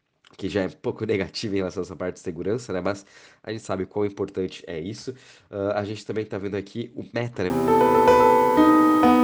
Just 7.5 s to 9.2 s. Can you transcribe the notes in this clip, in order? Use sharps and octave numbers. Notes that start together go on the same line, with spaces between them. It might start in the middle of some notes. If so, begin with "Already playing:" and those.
Already playing: E2 C3 E3
A4
B4
A4
B4
A4
D#4
B3